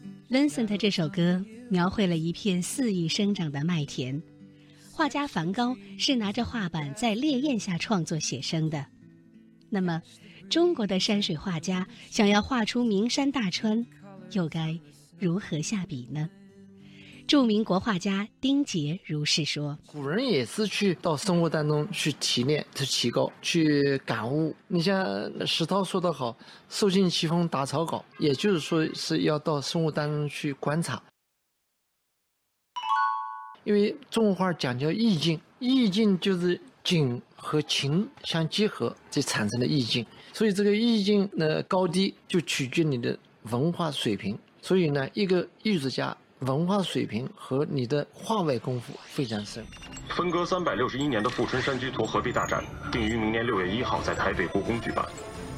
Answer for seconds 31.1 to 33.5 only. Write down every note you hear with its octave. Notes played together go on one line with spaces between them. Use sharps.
B5
A5
C#6
F#6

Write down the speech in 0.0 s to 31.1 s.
lincent 这首歌描绘了一片肆意生长的麦田，画家梵高是拿着画板在烈焰下创作写生的。那么，中国的山水画家想要画出名山大川，又该如何下笔呢？著名国画家丁杰如是说：“古人也是去到生活当中去提炼、去提高、去感悟。你像石涛说得好，‘受尽奇风打草稿’，也就是说是要到生活当中去观察。